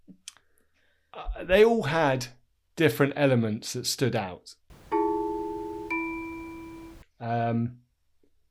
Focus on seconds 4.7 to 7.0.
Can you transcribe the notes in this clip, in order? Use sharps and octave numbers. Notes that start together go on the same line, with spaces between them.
E4 F4 G#4 A5
E4 B5 D7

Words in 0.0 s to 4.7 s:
uh, they all had different elements that stood out.